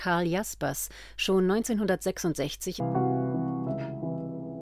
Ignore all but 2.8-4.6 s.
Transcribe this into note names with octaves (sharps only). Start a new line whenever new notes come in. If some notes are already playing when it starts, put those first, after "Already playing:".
Already playing: C2 C3 E3 F5
C2 F#4 F#5
C3 E3
C#2 E4 E5
C3 E3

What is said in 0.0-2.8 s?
Karl Jaspers schon 1966